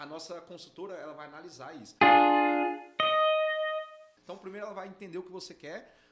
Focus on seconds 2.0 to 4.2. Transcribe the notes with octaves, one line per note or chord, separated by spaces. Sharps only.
D4 F4 G#4
D#5